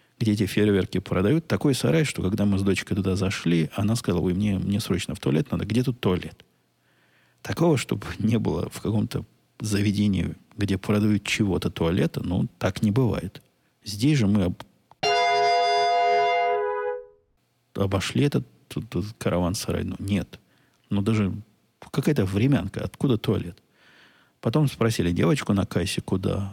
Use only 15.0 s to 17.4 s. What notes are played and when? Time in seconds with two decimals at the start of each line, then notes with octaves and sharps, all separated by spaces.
15.04 G#4 B4 F5